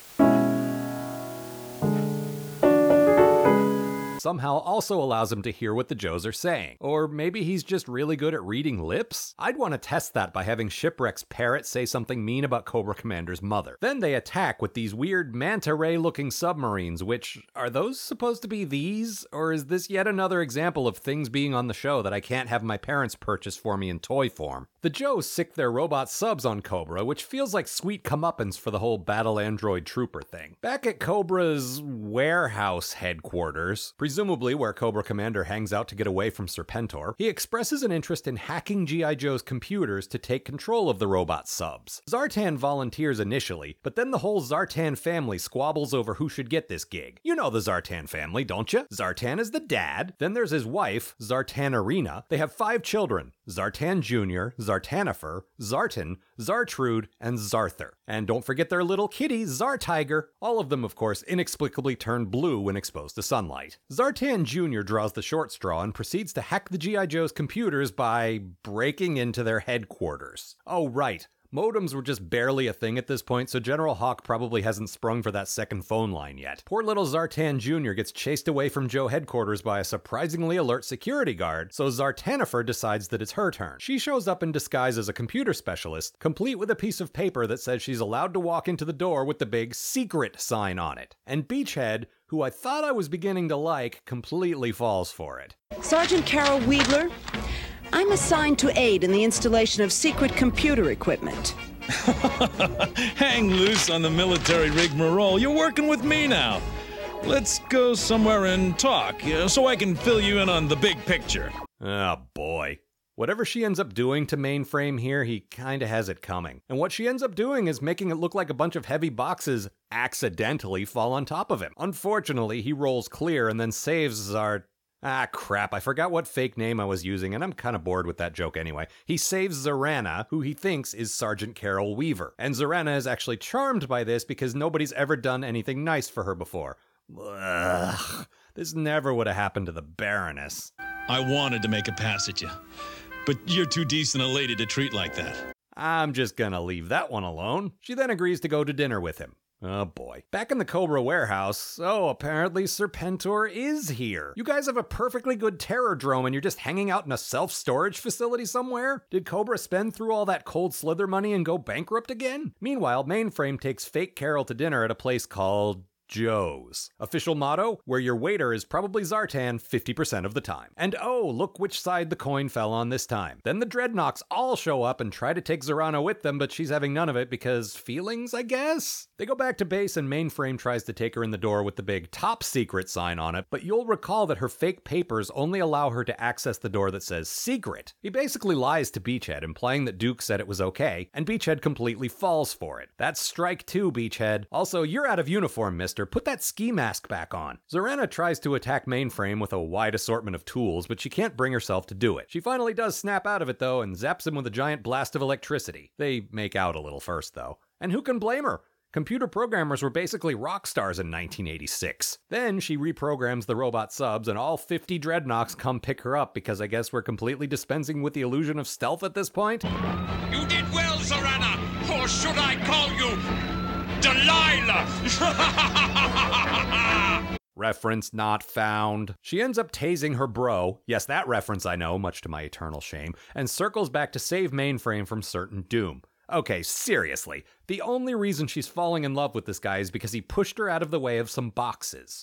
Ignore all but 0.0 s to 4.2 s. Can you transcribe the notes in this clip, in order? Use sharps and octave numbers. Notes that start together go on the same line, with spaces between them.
B2 G#3 C#4 E4
D3 G#3
D4 F#4
D4
G#4
F#4 A4
C#3 G#3 G#4 B4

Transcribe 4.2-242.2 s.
somehow also allows him to hear what the Joes are saying. Or maybe he's just really good at reading lips? I'd want to test that by having Shipwreck's parrot say something mean about Cobra Commander's mother. Then they attack with these weird manta ray looking submarines, which are those supposed to be these? Or is this yet another example of things being on the show that I can't have my parents purchase for me in toy form? The Joes sick their robot subs on Cobra, which feels like sweet comeuppance for the whole battle android trooper thing. Back at Cobra's warehouse headquarters, presumably where Cobra Commander hangs out to get away from Serpentor, he expresses an interest in hacking G.I. Joe's computers to take control of the robot subs. Zartan volunteers initially, but then the whole Zartan family squabbles over who should get this gig. You know the Zartan family, don't you? Zartan is the dad, then there's his wife, Zartan Arena. They have five children Zartan Jr., Zartanifer, Zartan, Zartrude, and Zarther. And don't forget their little kitty, Zartiger. All of them, of course, inexplicably turn blue when exposed to sunlight. Zartan Jr. draws the short straw and proceeds to hack the G.I. Joe's computers by breaking into their headquarters. Oh, right. Modems were just barely a thing at this point, so General Hawk probably hasn't sprung for that second phone line yet. Poor little Zartan Jr. gets chased away from Joe headquarters by a surprisingly alert security guard, so Zartanifer decides that it's her turn. She shows up in disguise as a computer specialist, complete with a piece of paper that says she's allowed to walk into the door with the big secret sign on it. And Beachhead, who I thought I was beginning to like, completely falls for it. Sergeant Carol Weidler, I'm assigned to aid in the installation of secret computer equipment. Hang loose on the military rigmarole. You're working with me now. Let's go somewhere and talk uh, so I can fill you in on the big picture. Oh boy. Whatever she ends up doing to mainframe here, he kinda has it coming. And what she ends up doing is making it look like a bunch of heavy boxes accidentally fall on top of him. Unfortunately, he rolls clear and then saves Zart. Ah, crap, I forgot what fake name I was using, and I'm kinda bored with that joke anyway. He saves Zarana, who he thinks is Sergeant Carol Weaver. And Zarana is actually charmed by this because nobody's ever done anything nice for her before. Ugh, this never would have happened to the Baroness. I wanted to make a pass at you, but you're too decent a lady to treat like that. I'm just gonna leave that one alone. She then agrees to go to dinner with him. Oh boy. Back in the Cobra warehouse, oh, apparently Serpentor is here. You guys have a perfectly good terror drone and you're just hanging out in a self storage facility somewhere? Did Cobra spend through all that cold slither money and go bankrupt again? Meanwhile, Mainframe takes fake Carol to dinner at a place called Joe's. Official motto where your waiter is probably Zartan 50% of the time. And oh, look which side the coin fell on this time. Then the Dreadnoks all show up and try to take Zarana with them, but she's having none of it because feelings, I guess? They go back to base and Mainframe tries to take her in the door with the big top secret sign on it, but you'll recall that her fake papers only allow her to access the door that says secret. He basically lies to Beachhead, implying that Duke said it was okay, and Beachhead completely falls for it. That's strike two, Beachhead. Also, you're out of uniform, mister. Put that ski mask back on. Zarana tries to attack Mainframe with a wide assortment of tools, but she can't bring herself to do it. She finally does snap out of it, though, and zaps him with a giant blast of electricity. They make out a little first, though. And who can blame her? Computer programmers were basically rock stars in 1986. Then she reprograms the robot subs, and all 50 dreadnoks come pick her up because I guess we're completely dispensing with the illusion of stealth at this point. You did well, Zarana! Or should I call you Delilah! Reference not found. She ends up tasing her bro, yes, that reference I know, much to my eternal shame, and circles back to save Mainframe from certain doom. Okay, seriously. The only reason she's falling in love with this guy is because he pushed her out of the way of some boxes,